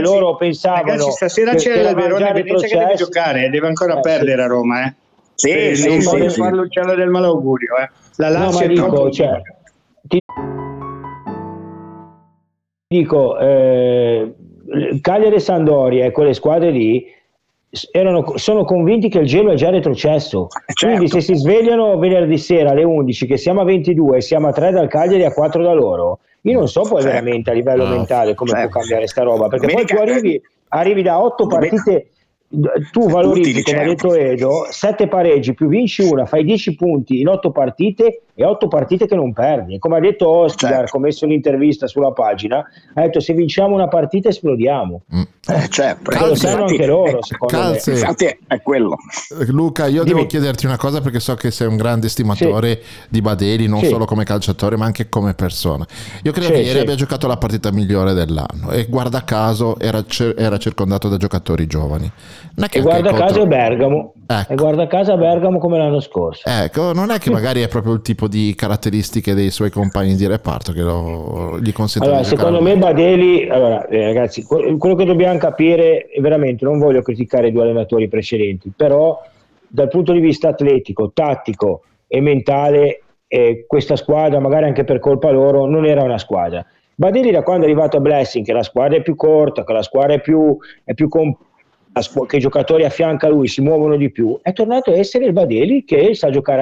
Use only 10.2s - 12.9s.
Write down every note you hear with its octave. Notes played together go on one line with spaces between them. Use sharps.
B5
D2 C#3 F#3 A5
B5
C#6
B5
G2 E3 A3 A5